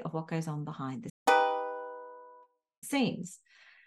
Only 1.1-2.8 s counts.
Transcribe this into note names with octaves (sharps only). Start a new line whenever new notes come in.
D#4 G4 B4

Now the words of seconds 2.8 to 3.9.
scenes.